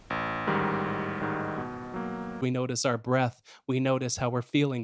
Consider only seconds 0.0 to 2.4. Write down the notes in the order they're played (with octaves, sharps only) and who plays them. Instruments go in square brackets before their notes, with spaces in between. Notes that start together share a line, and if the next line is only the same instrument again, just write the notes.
[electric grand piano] A1
G#2 D#3 G3
A1
G#2 D#3 G3
B2
F#3 A#3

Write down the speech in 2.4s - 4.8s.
We notice our breath. We notice how we're feeling.